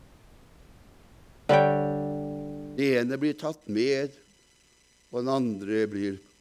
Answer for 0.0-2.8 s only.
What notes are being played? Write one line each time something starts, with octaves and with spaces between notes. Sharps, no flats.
D3 G3 C#5 G5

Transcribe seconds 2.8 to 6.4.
ene blir tatt med, og den andre blir